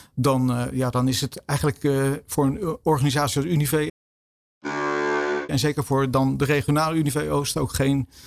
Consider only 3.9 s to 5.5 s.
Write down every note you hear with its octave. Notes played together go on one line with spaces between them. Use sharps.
D2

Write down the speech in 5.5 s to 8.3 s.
En zeker voor dan de regionale Unive Oost ook geen